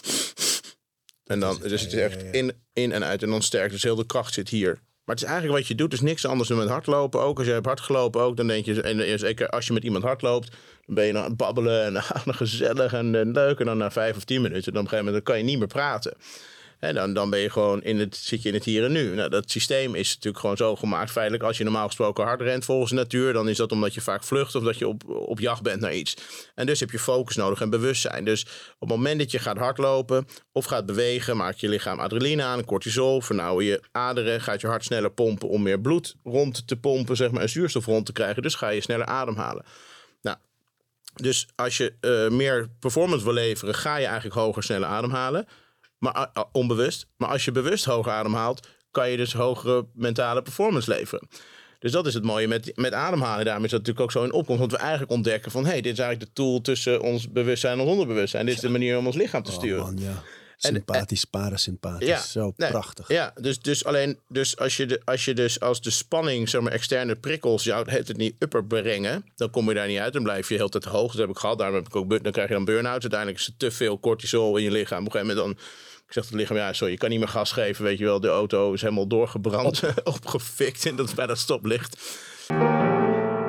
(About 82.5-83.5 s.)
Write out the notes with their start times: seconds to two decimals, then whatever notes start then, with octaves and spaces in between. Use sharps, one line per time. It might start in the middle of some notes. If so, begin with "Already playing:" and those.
Already playing: D#2
82.61 A#3 A#4
82.80 A#1
82.99 A3